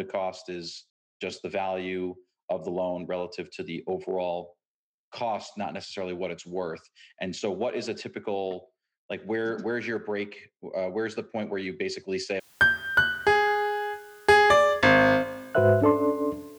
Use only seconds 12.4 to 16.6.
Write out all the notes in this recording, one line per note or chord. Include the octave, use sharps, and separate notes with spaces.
G6
F#6
G#4
G#4
D5
G#1
G#2 F#4 B4 C5 E5 F#6
C#4 D4 A4 D5 C6